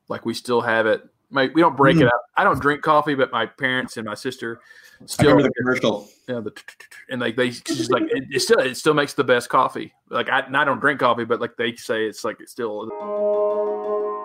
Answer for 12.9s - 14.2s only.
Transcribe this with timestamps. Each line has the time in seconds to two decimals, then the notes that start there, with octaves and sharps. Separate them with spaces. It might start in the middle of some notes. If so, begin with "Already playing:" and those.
Already playing: D#4 G#4
13.00 G#3
13.16 G#3
13.33 G#3
13.50 G#3
13.67 F#4
13.84 G#3
14.00 F#4